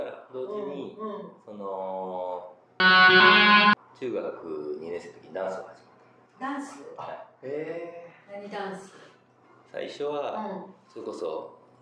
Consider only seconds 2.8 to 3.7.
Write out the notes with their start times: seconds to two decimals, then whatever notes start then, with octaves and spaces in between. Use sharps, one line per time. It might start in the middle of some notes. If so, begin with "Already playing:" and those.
Already playing: F#3
3.10 F#3
3.20 G#3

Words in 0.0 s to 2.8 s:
だから同時に、うん。うん。その